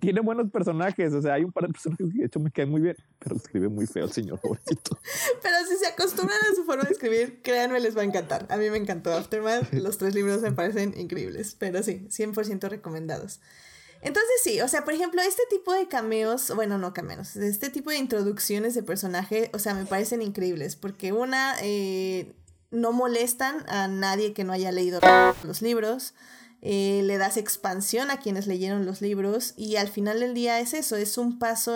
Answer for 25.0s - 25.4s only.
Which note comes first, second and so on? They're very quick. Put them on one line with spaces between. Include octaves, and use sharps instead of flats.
F#3 F#4 B3